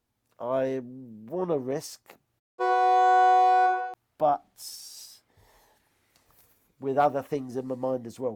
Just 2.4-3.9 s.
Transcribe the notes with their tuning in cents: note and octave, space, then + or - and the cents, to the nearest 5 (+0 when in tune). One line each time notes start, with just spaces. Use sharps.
F#4 +0 B4 +0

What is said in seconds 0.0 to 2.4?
I want to risk,